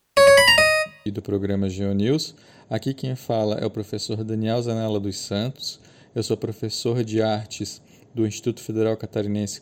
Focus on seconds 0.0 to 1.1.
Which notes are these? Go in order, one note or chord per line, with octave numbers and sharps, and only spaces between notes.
C#5
C#5
B5
A#5
D#5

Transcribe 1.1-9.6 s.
e do programa GeoNews. Aqui quem fala é o professor Daniel Zanella dos Santos. Eu sou professor de artes do Instituto Federal Catarinense